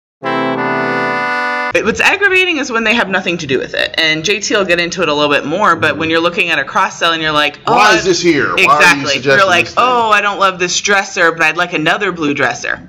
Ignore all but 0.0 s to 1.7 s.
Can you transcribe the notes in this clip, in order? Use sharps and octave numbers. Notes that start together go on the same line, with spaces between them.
C3 E3 A3 C4 E4
B3 D4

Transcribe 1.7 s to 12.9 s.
It- What's aggravating is when they have nothing to do with it. And JT will get into it a little bit more, but mm-hmm. when you're looking at a cross sell and you're like, oh, Why I- is this here? Why are you Exactly. you're like, oh, I don't love this dresser, but I'd like another blue dresser.